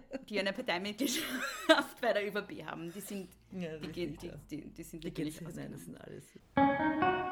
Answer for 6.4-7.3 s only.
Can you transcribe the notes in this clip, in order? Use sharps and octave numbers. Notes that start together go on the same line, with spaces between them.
C#4
D#4
F#4